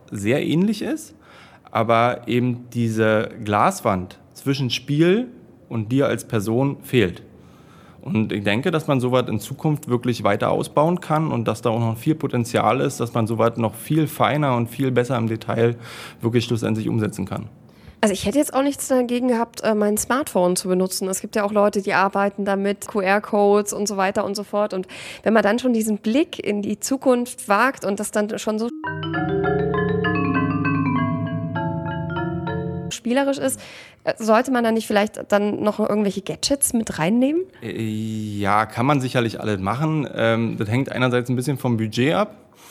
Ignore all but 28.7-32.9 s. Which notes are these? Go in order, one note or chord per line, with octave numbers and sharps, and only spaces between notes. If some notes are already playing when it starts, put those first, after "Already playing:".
Already playing: D#4
G2 D#3
E4
D2 C#3 F3 D#4
G4
D2 C#3 F3 G#4
A4
G#2 F3 G#4
A4
G#2 F3 D#4
C#4
C4
G#2 D#3 C#4
D4
G#2 D#3 C#4
C4
B3
A2 E3
A2 E3
F2 C#3 E3 E4
F2 C#3 E3
F4
F#2 C#3 F3 E4
F#2 C#3 F3 A4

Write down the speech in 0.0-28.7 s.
sehr ähnlich ist, aber eben diese Glaswand zwischen Spiel und dir als Person fehlt. Und ich denke, dass man sowas in Zukunft wirklich weiter ausbauen kann und dass da auch noch viel Potenzial ist, dass man sowas noch viel feiner und viel besser im Detail wirklich schlussendlich umsetzen kann. Also ich hätte jetzt auch nichts dagegen gehabt, äh, mein Smartphone zu benutzen. Es gibt ja auch Leute, die arbeiten damit, QR-Codes und so weiter und so fort. Und wenn man dann schon diesen Blick in die Zukunft wagt und das dann schon so